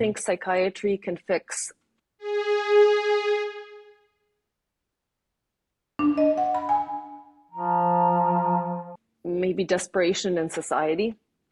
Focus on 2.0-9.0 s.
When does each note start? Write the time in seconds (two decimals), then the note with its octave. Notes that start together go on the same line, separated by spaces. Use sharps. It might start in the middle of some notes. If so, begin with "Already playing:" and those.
2.18 G#4
5.99 D4
6.18 D#5
6.38 F#5
6.55 B5
6.69 G#5
7.51 F3 A#5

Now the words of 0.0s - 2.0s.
think psychiatry can fix